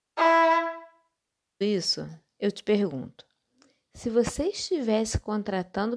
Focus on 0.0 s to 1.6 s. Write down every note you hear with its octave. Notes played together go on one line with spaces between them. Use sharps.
E4